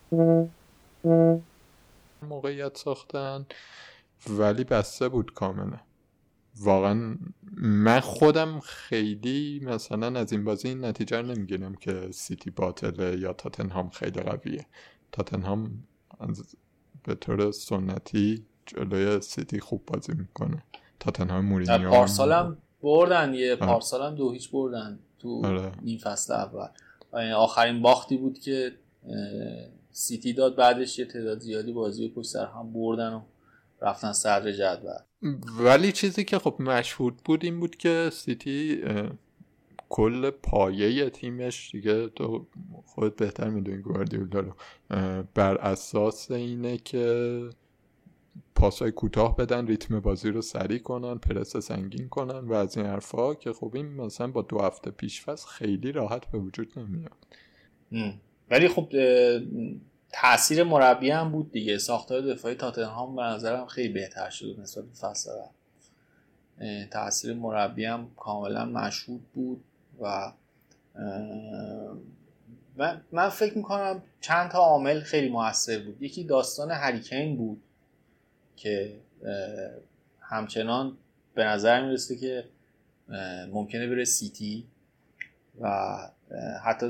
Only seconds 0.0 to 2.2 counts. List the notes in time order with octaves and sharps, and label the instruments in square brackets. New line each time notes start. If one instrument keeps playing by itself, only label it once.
[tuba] E3
E3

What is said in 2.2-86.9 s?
موقعیت ساختن ولی بسته بود کاملا واقعا من خودم خیلی مثلا از این بازی این نتیجه نمی‌گیرم که سیتی باطله یا تاتنهام خیلی قویه. تاتنهام به طور سنتی جلوی سیتی خوب بازی می‌کنه. تاتنهام مورینیو پارسال هم بردن یه پارسال هم دو هیچ بردن تو آره. این فصل اول. آخرین باختی بود که سیتی داد بعدش یه تعداد زیادی بازی پشت سر هم بردن و رفتن صدر جدول. ولی چیزی که خب مشهود بود این بود که سیتی کل پایه تیمش دیگه تو خودت بهتر می‌دونی گواردیولا رو. بر اساس اینه که پاسای کوتاه بدن ریتم بازی رو سریع کنن پرس سنگین کنن و از این حرفا که خب این مثلا با دو هفته پیش فصل خیلی راحت به وجود نمیاد. ولی خب تاثیر مربی هم بود دیگه. ساختار دفاعی تاتنهام به نظرم خیلی بهتر شد نسبت به فصل تاثیر مربی هم کاملا مشهود بود. و من, فکر می‌کنم چند تا عامل خیلی موثر بود. یکی داستان هریکین بود که همچنان به نظر می‌رسه که ممکنه بره سیتی و حتی